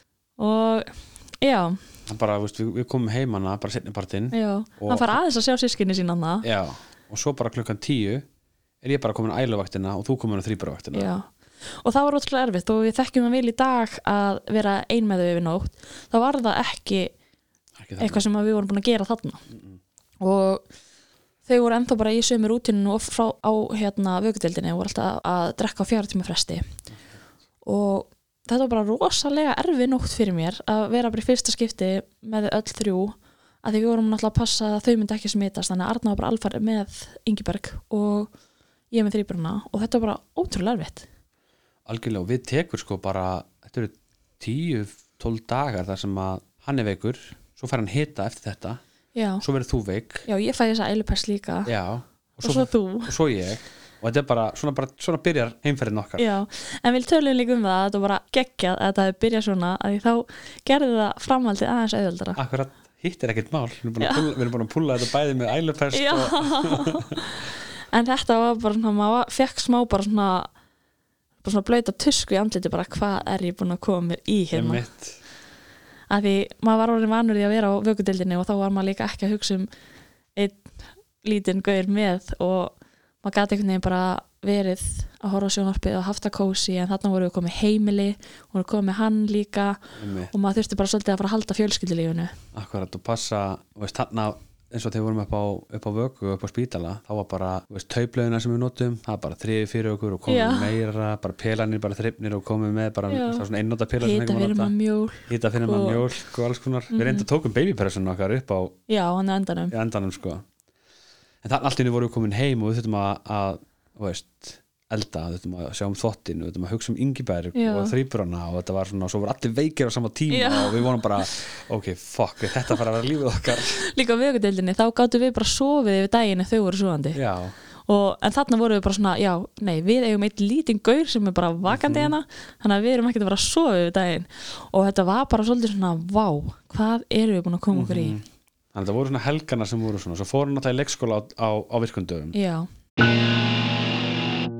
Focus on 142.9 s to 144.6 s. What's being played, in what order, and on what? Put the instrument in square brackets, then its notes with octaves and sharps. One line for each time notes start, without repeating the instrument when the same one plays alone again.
[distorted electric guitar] E2 G#3 [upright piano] A#2 F#6